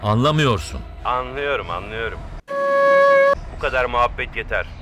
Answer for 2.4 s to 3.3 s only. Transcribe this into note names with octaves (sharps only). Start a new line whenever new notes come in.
C#5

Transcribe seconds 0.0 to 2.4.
Anlamıyorsun. Anlıyorum, anlıyorum.